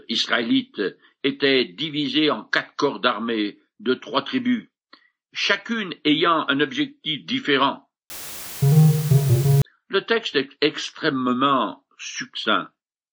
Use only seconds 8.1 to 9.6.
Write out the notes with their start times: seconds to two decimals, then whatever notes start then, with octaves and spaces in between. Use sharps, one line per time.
8.62 C#3
8.72 D#3
9.11 C3
9.15 C#3
9.29 A#2
9.45 C#3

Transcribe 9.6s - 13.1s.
Le texte est extrêmement succinct